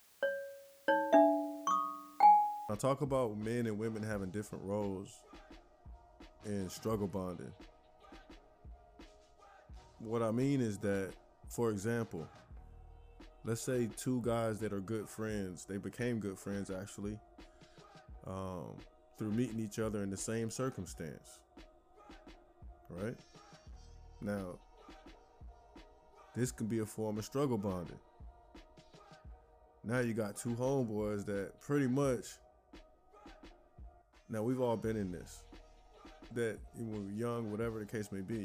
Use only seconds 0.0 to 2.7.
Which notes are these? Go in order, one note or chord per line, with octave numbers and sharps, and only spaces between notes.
C#5
D#4 C#5
D4 E5
C#6 D#6
G5 G#5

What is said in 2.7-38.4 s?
I talk about men and women having different roles in struggle bonding, what I mean is that, for example, let's say two guys that are good friends, they became good friends actually, um, through meeting each other in the same circumstance. Right? Now, this can be a form of struggle bonding. Now you got two homeboys that pretty much. Now we've all been in this. That when we're young, whatever the case may be,